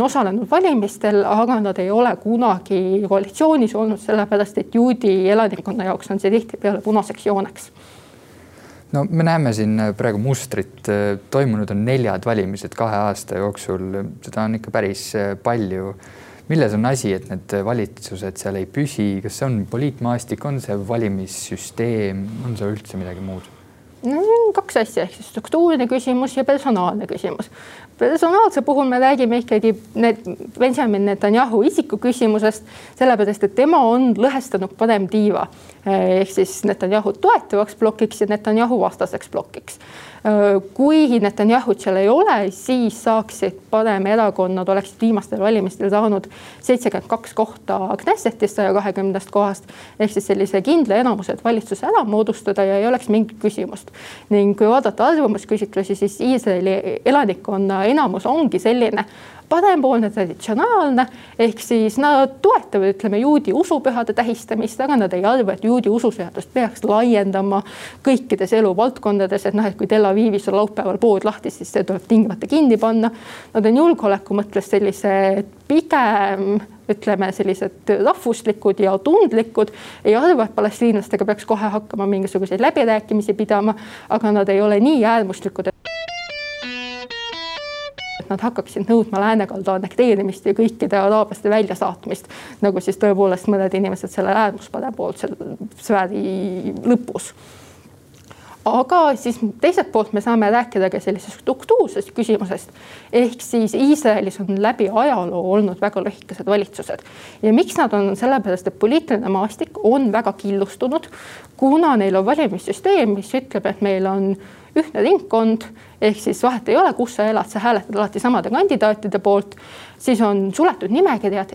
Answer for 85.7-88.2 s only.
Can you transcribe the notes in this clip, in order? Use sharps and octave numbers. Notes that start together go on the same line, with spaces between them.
E5
F5
D5
B3
A#4
E4
D5
F#5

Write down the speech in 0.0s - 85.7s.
osalenud valimistel, aga nad ei ole kunagi koalitsioonis olnud, sellepärast et juudi elanikkonna jaoks on see tihtipeale punaseks jooneks no me näeme siin praegu mustrit, toimunud on neljad valimised kahe aasta jooksul, seda on ikka päris palju. milles on asi, et need valitsused seal ei püsi, kas see on poliitmaastik, on see valimissüsteem, on see üldse midagi muud? no kaks asja ehk siis struktuurne küsimus ja personaalne küsimus personaalse puhul me räägime ikkagi need Benjamin Netanyahu isiku küsimusest, sellepärast et tema on lõhestanud parem tiiva ehk siis Netanyahu toetavaks plokiks ja Netanyahu vastaseks plokiks kui Netanyahut seal ei ole, siis saaksid paremerakonnad, oleksid viimastel valimistel saanud seitsekümmend kaks kohta Knessetis saja kahekümnendast kohast. ehk siis sellise kindla enamuse, et valitsuse ära moodustada ja ei oleks mingit küsimust. ning kui vaadata arvamusküsitlusi, siis Iisraeli elanikkonna enamus ongi selline parempoolne, traditsionaalne, ehk siis nad toetavad, ütleme, juudi usupühade tähistamist, aga nad ei arva, et juudi ususeadust peaks laiendama kõikides eluvaldkondades, et noh, et kui Tel Avivis on laupäeval pood lahti, siis see tuleb tingimata kinni panna. Nad on julgeoleku mõttes sellised pigem ütleme, sellised rahvuslikud ja tundlikud, ei arva, et palestiinlastega peaks kohe hakkama mingisuguseid läbirääkimisi pidama, aga nad ei ole nii äärmuslikud,